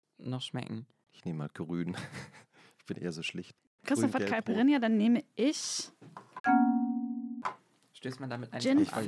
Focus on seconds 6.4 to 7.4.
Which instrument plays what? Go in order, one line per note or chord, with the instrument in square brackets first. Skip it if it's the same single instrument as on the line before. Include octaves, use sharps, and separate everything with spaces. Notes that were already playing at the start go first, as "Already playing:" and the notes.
[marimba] A#3 B3 C#4 F#5 F6 G#6